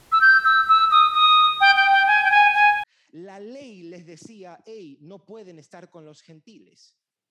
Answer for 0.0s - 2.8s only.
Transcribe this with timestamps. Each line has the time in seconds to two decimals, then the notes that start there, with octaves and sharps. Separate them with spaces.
0.12 E6
0.21 G6
0.45 E6
0.69 E6
0.91 D#6
1.14 D#6
1.61 G5
1.76 G5
1.92 G5
2.07 G#5
2.24 G5
2.31 G#5
2.54 G#5